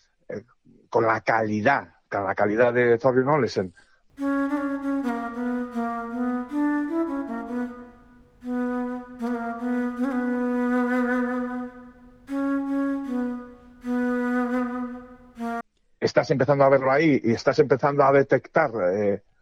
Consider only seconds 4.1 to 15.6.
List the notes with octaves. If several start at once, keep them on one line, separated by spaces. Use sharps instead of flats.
C#4
D4
C#4
C#4
B3
A#3
B3
A#3
B3
D4
E4
C#4
A#3
B3
B3
A#3
B3
A#3
B3
B3
C#4
B3
C#4
C#4
B3
B3
A#3